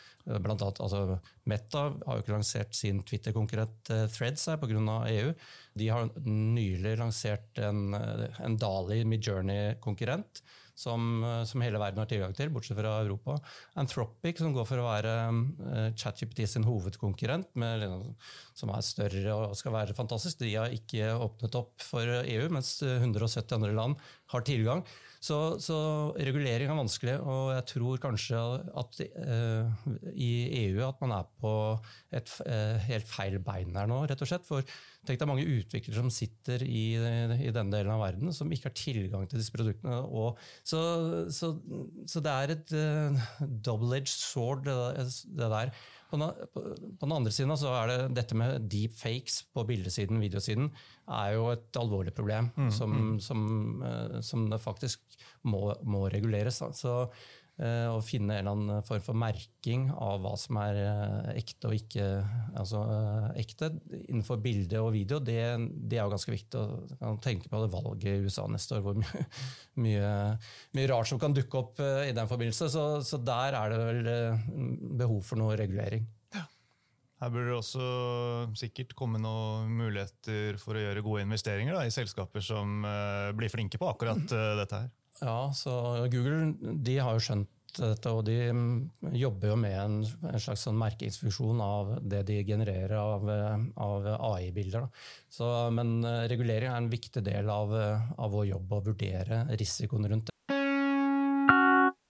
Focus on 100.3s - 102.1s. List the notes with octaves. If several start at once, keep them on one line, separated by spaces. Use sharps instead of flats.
C#4
F#4 F6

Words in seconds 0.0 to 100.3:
Blant annet, altså, Meta har jo ikke lansert sin Twitter-konkurrent eh, Threads her pga. EU. De har nylig lansert en, eh, en Dali Midjourney-konkurrent som, eh, som, hele verden har tilgang til, bortsett fra Europa. Anthropic, som går for å være uh, ChatGPT sin hovedkonkurrent, med, som er større og skal være fantastisk, de har ikke åpnet opp for EU, mens 170 andre land har tilgang. Så, så regulering er vanskelig, og jeg tror kanskje at uh, i EU at man er på et uh, helt feil bein her nå, rett og slett. For tenk deg mange utviklere som sitter i, i denne delen av verden som ikke har tilgang til disse produktene. Og, så, så, så, det er et uh, double-edged sword, det, det der. På den, andre siden så er det dette med deep fakes på bildesiden, videosiden, er jo et alvorlig problem mm, som, mm. Som, som, det faktisk må, må reguleres. Så Eh, å finne en eller annen form for merking av hva som er eh, ekte og ikke altså, eh, ekte innenfor bilde og video, det, det er jo ganske viktig. å tenke på det valget i USA neste år, hvor mye, mye, mye rart som kan dukke opp i den forbindelse. Så, så, der er det vel behov for noe regulering. Her burde det også sikkert komme noen muligheter for å gjøre gode investeringer da, i selskaper som blir flinke på akkurat dette her. Ja, så Google de har jo skjønt dette, og de mm, jobber jo med en, en slags sånn merkingsfunksjon av det de genererer av, av AI-bilder. Men eh, regulering er en viktig del av, av, vår jobb å vurdere risikoen rundt